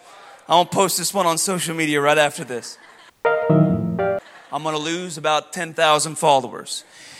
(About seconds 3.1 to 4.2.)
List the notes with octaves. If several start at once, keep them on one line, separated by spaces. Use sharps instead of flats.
A#4 D#5 F5
A#2 D#3 E3 F#3 D#5 E5
F2 A2
G4 D5 F5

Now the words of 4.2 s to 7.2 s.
I'm going to lose about 10,000 followers.